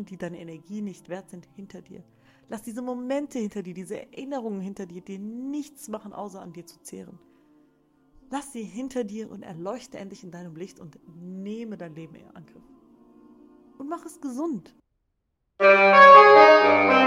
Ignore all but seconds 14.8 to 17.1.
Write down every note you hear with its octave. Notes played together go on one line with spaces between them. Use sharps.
G3
C#5
G#4
D#4
G2
C4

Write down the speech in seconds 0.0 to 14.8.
die deine Energie nicht wert sind, hinter dir. Lass diese Momente hinter dir, diese Erinnerungen hinter dir, die nichts machen, außer an dir zu zehren. Lass sie hinter dir und erleuchte endlich in deinem Licht und nehme dein Leben in Angriff. Und mach es gesund.